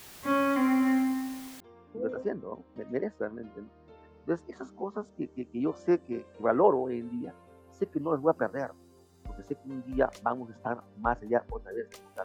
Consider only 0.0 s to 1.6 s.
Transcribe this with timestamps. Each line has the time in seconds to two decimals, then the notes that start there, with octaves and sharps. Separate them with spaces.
0.24 C#4
0.56 C4